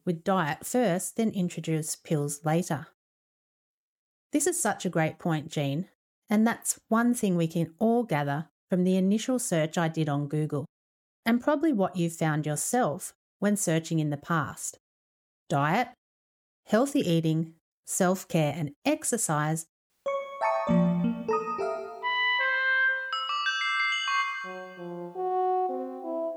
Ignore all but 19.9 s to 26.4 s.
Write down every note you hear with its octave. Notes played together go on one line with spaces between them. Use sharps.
C#5 C#6
E5 G5 A5 A#5 C#6 D#6
F3 A#3 D5
A#3
A4 A#5 D#6
G4 A4 E5 F5
B5
C5
E6
D6
G6
C7
C7
F#7
C#6
F#3
F3
F#4
C4
E4